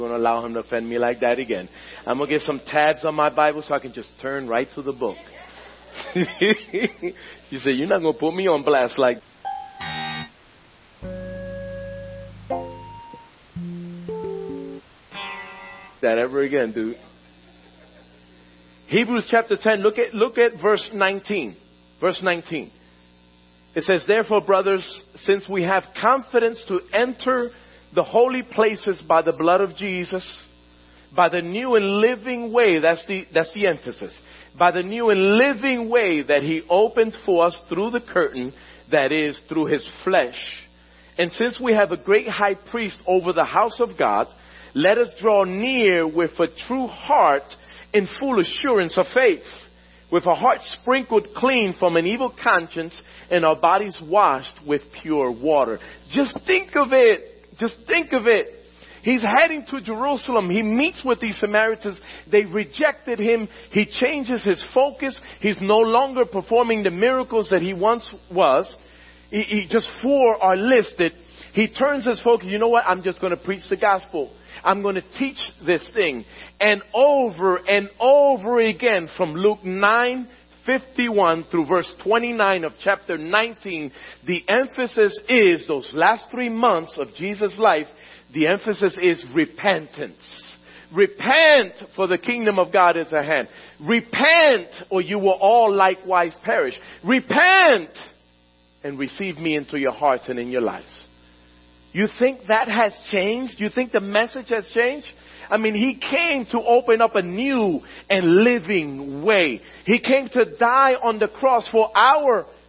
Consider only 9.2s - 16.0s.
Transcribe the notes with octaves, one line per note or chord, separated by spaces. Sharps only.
G5 G#5
D#2 G4 F#5 A#5
G#1 F#3 C#5
C4 F4 A4 A#5
F3
A4
G4
C#4
F#2 G3